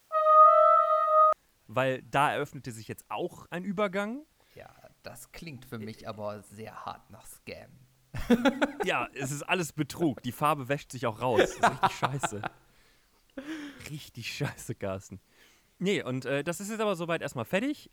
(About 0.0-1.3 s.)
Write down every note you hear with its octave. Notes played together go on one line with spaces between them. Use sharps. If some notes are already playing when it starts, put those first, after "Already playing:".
D#5
E5
D#5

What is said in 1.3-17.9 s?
Weil da eröffnete sich jetzt auch ein Übergang. Ja, das klingt für mich aber sehr hart nach Scam. Ja, es ist alles Betrug. Die Farbe wäscht sich auch raus. Das ist richtig scheiße. Richtig scheiße, Carsten. Nee, und äh, das ist jetzt aber soweit erstmal fertig.